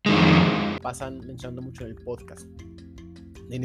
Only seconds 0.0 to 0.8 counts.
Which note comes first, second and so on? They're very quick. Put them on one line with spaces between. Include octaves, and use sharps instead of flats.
G#3 D#3 F2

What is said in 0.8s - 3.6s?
pasan mencionando mucho en el podcast, en